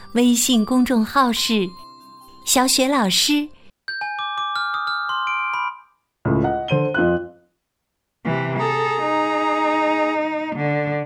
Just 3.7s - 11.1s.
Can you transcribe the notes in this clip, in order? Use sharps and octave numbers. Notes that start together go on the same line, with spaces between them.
G6
G#5
D6
D6
F6
D#6
F6
C6
D7
B5
C#2 A2
D#5 F#5
D3 C5 D#7 G7
F2 F4 F#6
C3 E3
G#4 A4 A#5
D#4
D3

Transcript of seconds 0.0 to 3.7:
微信公众号是“小雪老师